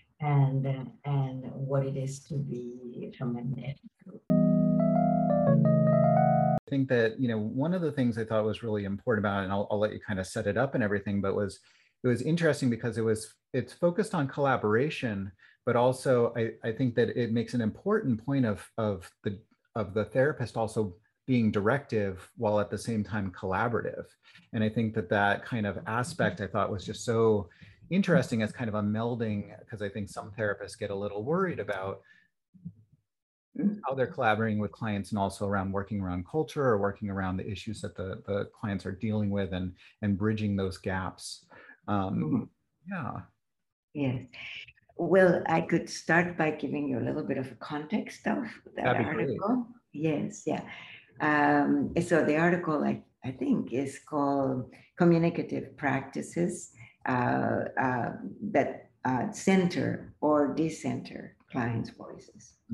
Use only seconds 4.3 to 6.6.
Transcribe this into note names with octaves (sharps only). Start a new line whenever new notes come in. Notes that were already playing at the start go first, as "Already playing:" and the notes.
Already playing: E3 G3 B3 D#5
E5
F5
D5
C#3 E3 A3 C#5
D#5
D#5
E5
F5
F#5